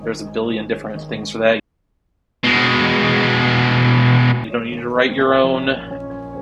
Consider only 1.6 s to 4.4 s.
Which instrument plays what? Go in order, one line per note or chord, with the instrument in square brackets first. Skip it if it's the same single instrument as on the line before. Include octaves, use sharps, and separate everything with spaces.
[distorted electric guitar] B2 G#3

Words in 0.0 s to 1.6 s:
There's a billion different things for that.